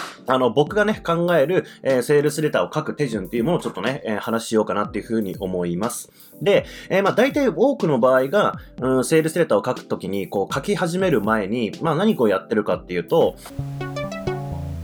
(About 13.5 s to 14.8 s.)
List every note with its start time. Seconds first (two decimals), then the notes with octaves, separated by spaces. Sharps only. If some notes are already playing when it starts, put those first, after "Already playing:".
Already playing: C#4
13.58 C#3
13.81 C#4 F#4
13.96 D5
14.03 G3
14.12 E5
14.27 C#3 F#4
14.51 E2